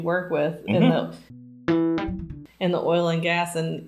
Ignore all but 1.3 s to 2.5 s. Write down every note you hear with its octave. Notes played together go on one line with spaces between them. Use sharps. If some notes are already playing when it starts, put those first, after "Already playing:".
Already playing: B2
E3
G3
F#3
E3
D3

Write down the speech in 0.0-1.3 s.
work with in Mhm. the